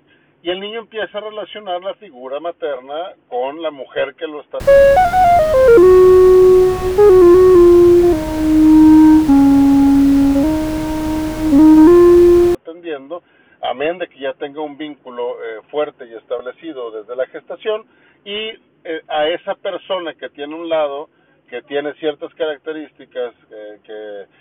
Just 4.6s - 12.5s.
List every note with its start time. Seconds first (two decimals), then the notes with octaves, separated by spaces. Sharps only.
4.67 C#5
4.97 F#5
5.05 F5
5.13 F#5
5.24 F5
5.39 D#5
5.54 C5
5.68 A#4
5.77 F4
5.83 F#4
6.98 G#4
7.09 F#4
7.22 F4
7.34 F#4
7.55 F4
8.03 F4
8.13 D#4
9.28 C#4
10.35 C#4
10.43 D#4
11.52 C#4
11.59 D#4
11.77 D#4
11.87 F4